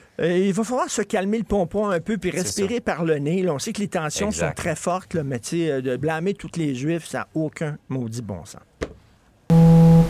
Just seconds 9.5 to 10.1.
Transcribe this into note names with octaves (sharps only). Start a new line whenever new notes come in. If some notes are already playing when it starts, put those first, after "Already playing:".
Already playing: E3